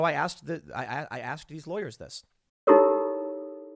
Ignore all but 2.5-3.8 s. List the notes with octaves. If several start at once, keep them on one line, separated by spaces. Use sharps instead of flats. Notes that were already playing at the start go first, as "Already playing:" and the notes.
D#4 E4 G4 A4 A#4 C#5